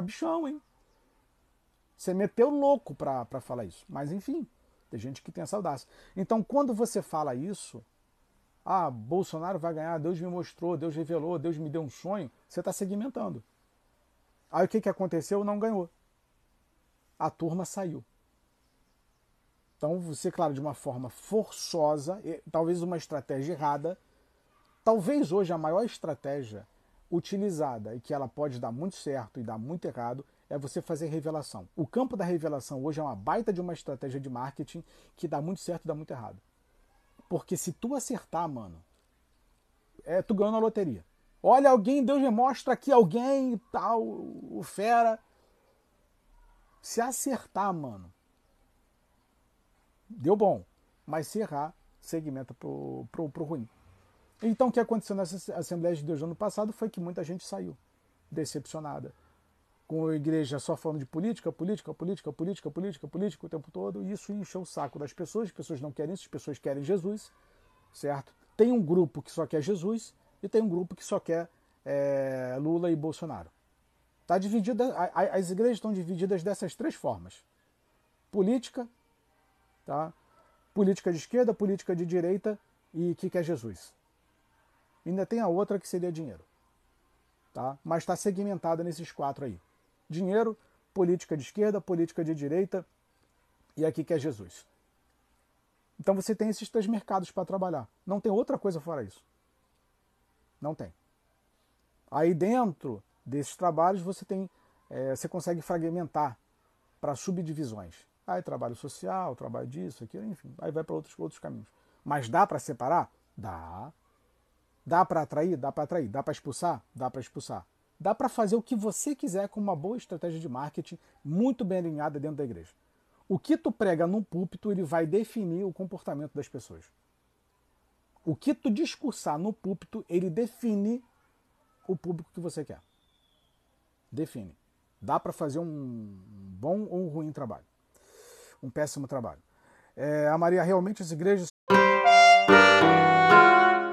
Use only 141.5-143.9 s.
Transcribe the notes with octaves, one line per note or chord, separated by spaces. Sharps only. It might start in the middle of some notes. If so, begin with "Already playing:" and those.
G3 G4 C5
F5
G2 D4 A#4
E3 F#4
G#3 C#4 F4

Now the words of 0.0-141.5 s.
bichão, hein? Você meteu louco pra, pra falar isso. Mas enfim, tem gente que tem essa audácia. Então, quando você fala isso, ah, Bolsonaro vai ganhar, Deus me mostrou, Deus revelou, Deus me deu um sonho, você está segmentando. Aí o que, que aconteceu? Não ganhou. A turma saiu. Então, você, claro, de uma forma forçosa, talvez uma estratégia errada, talvez hoje a maior estratégia utilizada e que ela pode dar muito certo e dar muito errado é você fazer revelação. O campo da revelação hoje é uma baita de uma estratégia de marketing que dá muito certo e dá muito errado. Porque se tu acertar, mano, é, tu ganhou na loteria. Olha, alguém, Deus me mostra aqui alguém tal, o fera. Se acertar, mano, deu bom. Mas se errar, segmenta pro, pro ruim. Então o que aconteceu nessa Assembleia de Deus do ano passado foi que muita gente saiu decepcionada com a igreja só falando de política, política, política, política, política, política o tempo todo, e isso encheu o saco das pessoas, as pessoas não querem isso, as pessoas querem Jesus, certo? Tem um grupo que só quer Jesus e tem um grupo que só quer é, Lula e Bolsonaro. Tá dividida, as igrejas estão divididas dessas três formas: política, tá? política de esquerda, política de direita e que quer Jesus. Ainda tem a outra que seria dinheiro. Tá? Mas está segmentada nesses quatro aí dinheiro, política de esquerda, política de direita e aqui que é Jesus. Então você tem esses três mercados para trabalhar. Não tem outra coisa fora isso. Não tem. Aí dentro desses trabalhos você tem, é, você consegue fragmentar para subdivisões. Aí trabalho social, trabalho disso, aquilo, enfim, aí vai para outros, outros caminhos. Mas dá para separar? Dá. Dá para atrair? Dá para atrair. Dá para expulsar? Dá para expulsar dá para fazer o que você quiser com uma boa estratégia de marketing muito bem alinhada dentro da igreja. O que tu prega no púlpito, ele vai definir o comportamento das pessoas. O que tu discursar no púlpito, ele define o público que você quer. Define. Dá para fazer um bom ou um ruim trabalho. Um péssimo trabalho. É, a Maria, realmente as igrejas